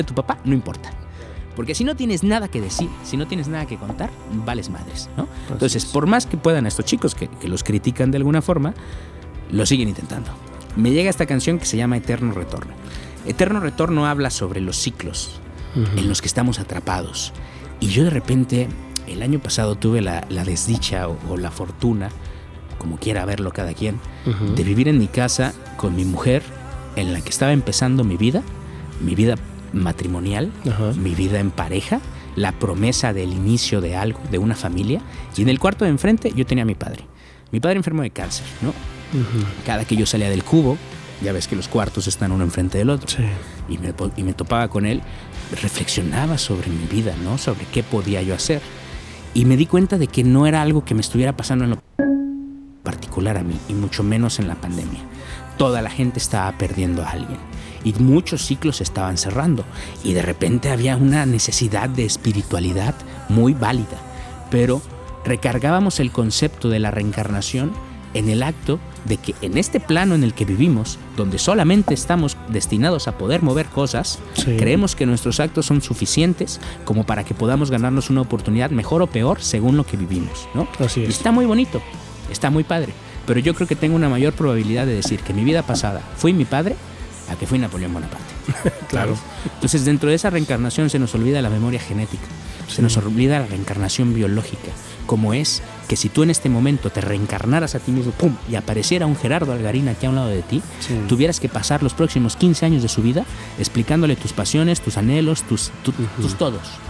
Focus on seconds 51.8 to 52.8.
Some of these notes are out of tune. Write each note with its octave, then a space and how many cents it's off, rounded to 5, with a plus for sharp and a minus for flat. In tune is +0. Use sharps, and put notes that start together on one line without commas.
C#4 +0